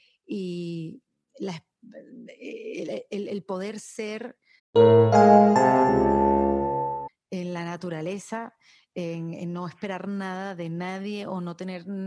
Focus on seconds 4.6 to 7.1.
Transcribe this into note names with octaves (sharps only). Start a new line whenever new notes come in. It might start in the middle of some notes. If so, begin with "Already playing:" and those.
A2 A#4
G#3 F5 G#5
C3 A5
C#2